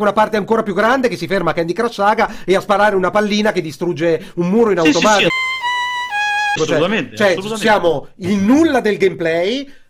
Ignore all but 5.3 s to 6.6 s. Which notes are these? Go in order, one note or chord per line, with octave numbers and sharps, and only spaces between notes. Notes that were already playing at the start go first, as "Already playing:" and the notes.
Already playing: C6
B5
G#5